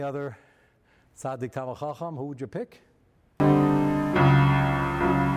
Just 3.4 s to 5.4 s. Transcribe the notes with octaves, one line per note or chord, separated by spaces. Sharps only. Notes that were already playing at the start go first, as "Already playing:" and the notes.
Already playing: D3 G3 C4 D#4
C#2 C#3 F#3
C#2 C#3 F#3